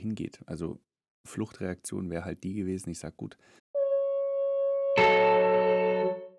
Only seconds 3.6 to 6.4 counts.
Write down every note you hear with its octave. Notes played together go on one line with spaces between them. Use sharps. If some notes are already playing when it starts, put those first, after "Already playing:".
C#5
F#3 A4